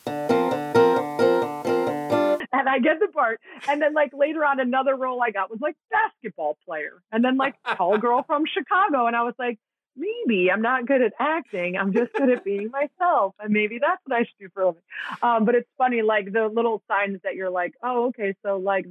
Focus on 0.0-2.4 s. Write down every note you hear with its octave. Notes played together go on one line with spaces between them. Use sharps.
D3
F3 C4 A#4
D3
F3 C4 A#4
D3
F3 C4 A#4
D3
F3 C4 A#4
D3
G3 D4 F4